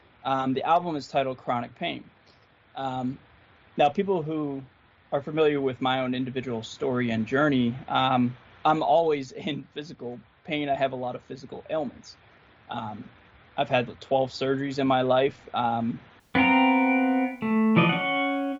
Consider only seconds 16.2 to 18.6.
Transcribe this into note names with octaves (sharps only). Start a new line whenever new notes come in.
B3 C4 F5 G5 A#5
A3
E3 F3 D5 D#5
C#4 F#5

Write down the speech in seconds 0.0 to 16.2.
Um, the album is titled Chronic Pain. Um, now, people who are familiar with my own individual story and journey, um, I'm always in physical pain. I have a lot of physical ailments. Um, I've had 12 surgeries in my life, um,